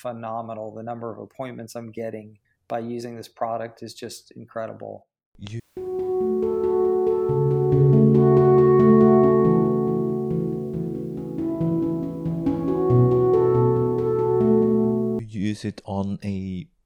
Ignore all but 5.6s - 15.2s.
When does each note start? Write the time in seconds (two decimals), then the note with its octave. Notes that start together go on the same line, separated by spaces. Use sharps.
5.77 F#4
5.99 F#4
6.21 A3
6.43 A4
6.64 F#4
6.85 F#4
7.07 A4
7.29 C#3
7.51 F#4
7.72 C#3
7.93 A3
8.15 F#4
8.37 F#4
8.58 F#4
8.80 A3
9.01 F#4
9.23 C#4
9.45 E3
9.65 E3
9.87 E3
10.09 E3
10.31 E3
10.52 E3
10.74 E3
10.95 C#4
11.17 C#4
11.38 E4
11.61 E3
11.82 C#4
12.03 C#4
12.26 E3
12.46 C#4
12.68 F#4
12.90 B2
13.11 F#4
13.33 A4
13.55 B2
13.76 B2
13.98 A4
14.19 F#4
14.41 A3
14.62 A3
14.84 B2